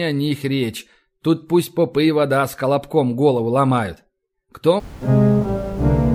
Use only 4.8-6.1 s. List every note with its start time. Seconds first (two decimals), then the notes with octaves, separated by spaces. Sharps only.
5.03 C3 G#3
5.45 A1 G3
5.77 C2 D3 E3 A#3